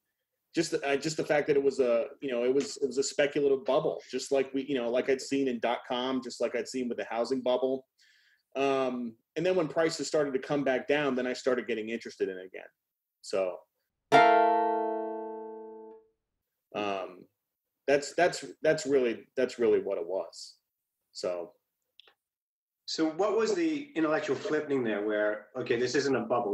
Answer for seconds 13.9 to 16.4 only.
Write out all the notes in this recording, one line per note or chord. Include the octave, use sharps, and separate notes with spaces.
A3 E4 A#4 F5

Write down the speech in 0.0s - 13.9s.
just the, uh, just the fact that it was a you know it was it was a speculative bubble, just like we you know like I'd seen in dot com, just like I'd seen with the housing bubble. Um, and then when prices started to come back down, then I started getting interested in it again. So